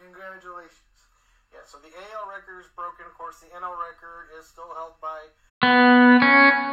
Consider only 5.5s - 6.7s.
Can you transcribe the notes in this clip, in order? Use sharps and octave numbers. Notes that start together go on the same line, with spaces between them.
B3
C#4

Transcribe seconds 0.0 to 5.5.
congratulations. Yeah, so the AL record is broken. Of course, the NL record is still held by